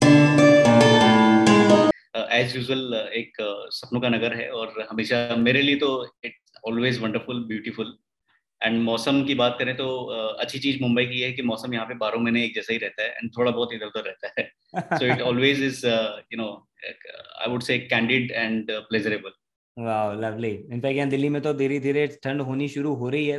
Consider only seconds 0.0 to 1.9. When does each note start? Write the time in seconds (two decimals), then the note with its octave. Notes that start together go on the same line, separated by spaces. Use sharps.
0.02 D3
0.38 D5
0.65 A#2
0.81 A4
1.01 A2
1.47 G#3
1.69 D#4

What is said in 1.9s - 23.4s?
एज यूजुअल एक सपनों का नगर है और हमेशा मेरे लिए तो it's always wonderful beautiful and मौसम की बात करें तो अच्छी चीज़ मुंबई की है कि मौसम यहाँ पे बारह महीने एक जैसा ही रहता है एंड थोड़ा बहुत इधर उधर रहता है। So it always is you know I would say candid and pleasurable wow lovely in fact यहाँ दिल्ली में तो धीरे धीरे ठंड होनी शुरू हो रही है